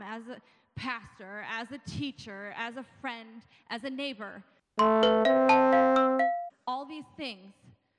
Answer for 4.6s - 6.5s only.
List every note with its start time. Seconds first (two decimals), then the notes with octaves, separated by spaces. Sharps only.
4.79 A3 C6
5.03 B4
5.25 C4 E5
5.49 A5
5.73 F5
5.96 E6
6.19 F5